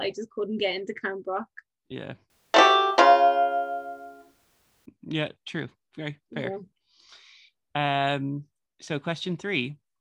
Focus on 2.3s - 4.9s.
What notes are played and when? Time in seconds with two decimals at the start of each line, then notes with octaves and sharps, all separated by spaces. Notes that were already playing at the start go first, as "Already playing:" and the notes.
2.54 A3 F#4 G4
2.98 C#3 F4